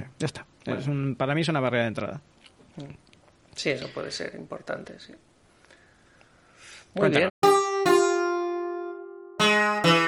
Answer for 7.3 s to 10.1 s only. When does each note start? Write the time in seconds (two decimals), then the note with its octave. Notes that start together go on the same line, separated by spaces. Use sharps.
7.43 G4
7.86 F4
9.40 G#3
9.84 E3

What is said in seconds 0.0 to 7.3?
sé, ya está. para mí es una barrera de entrada. Sí, eso puede ser importante, sí. Muy bien.